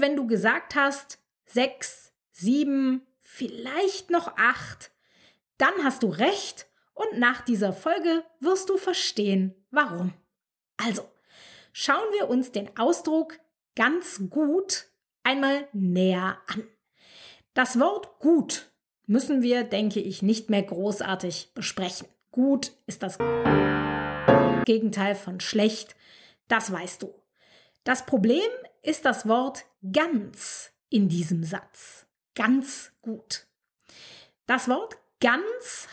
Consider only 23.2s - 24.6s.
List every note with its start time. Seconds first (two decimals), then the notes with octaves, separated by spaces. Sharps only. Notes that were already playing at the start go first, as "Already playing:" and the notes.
Already playing: E2 C#3 A#4
23.45 D2 D3 G3
24.28 E2 C#3 F3 A3 C#5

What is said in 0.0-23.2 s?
wenn du gesagt hast, sechs, sieben, vielleicht noch acht, dann hast du recht und nach dieser Folge wirst du verstehen, warum. Also, schauen wir uns den Ausdruck ganz gut einmal näher an. Das Wort gut müssen wir, denke ich, nicht mehr großartig besprechen. Gut ist das